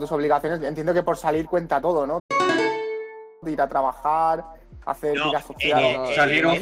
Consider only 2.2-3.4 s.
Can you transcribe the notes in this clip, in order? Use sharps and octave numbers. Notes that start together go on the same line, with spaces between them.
C#5
F#4
E4
A4